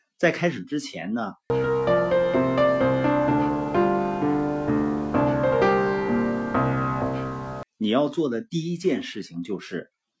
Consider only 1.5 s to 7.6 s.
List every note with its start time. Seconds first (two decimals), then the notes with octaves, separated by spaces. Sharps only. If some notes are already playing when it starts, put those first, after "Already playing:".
Already playing: C2 A#4
1.64 A#4
1.87 F3 D5
2.11 C5
2.34 C3 C5
2.58 D5
2.80 C2 C5
3.04 D4
3.28 D2 D4
3.74 G3 F4
4.22 D3
4.68 D2
5.14 C2 D4
5.43 C5
5.52 A#4
5.61 G3 G4
6.08 A#2
6.54 C2
7.01 C2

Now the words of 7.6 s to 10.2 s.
你要做的第一件事情就是，